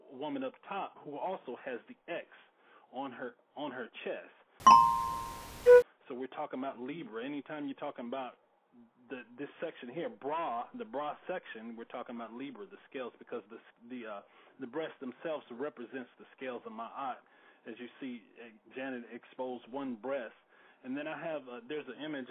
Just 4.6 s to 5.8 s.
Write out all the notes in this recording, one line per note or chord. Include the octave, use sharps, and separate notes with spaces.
A#5 C6
B4